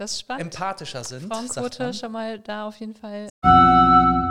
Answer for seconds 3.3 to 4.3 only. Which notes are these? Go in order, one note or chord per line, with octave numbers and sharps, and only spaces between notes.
B1 F2 F#5 E6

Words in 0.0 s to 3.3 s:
empathischer sind. Frauenquote schon mal da auf jeden Fall.